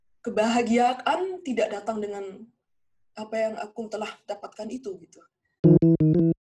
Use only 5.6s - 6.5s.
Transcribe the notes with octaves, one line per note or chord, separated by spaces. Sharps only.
D#3 F3
E3
D#3
F3
E3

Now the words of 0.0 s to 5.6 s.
kebahagiaan tidak datang dengan apa yang aku telah dapatkan itu gitu.